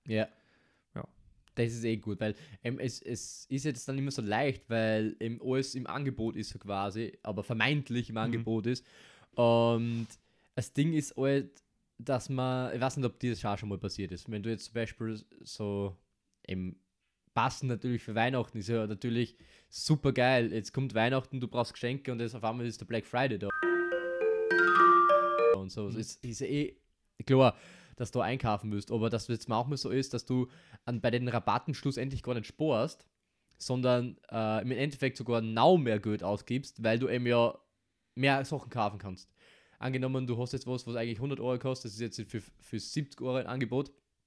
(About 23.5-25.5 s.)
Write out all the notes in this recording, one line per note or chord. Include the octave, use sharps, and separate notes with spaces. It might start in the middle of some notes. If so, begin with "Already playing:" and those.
Already playing: D#6 G6
F4
C5
A4
F4 G6
F6
D#6
F4 D6 F6
D5
A#4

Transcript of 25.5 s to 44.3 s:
und so. Mhm. Es ist ja eh klar, dass du einkaufen musst, aber dass es jetzt manchmal so ist, dass du an, bei den Rabatten schlussendlich gar nicht sparst, sondern äh, im Endeffekt sogar now mehr Geld ausgibst, weil du eben ja mehr Sachen kaufen kannst. Angenommen, du hast jetzt was, was eigentlich 100 Euro kostet, das ist jetzt für, für 70 Euro ein Angebot,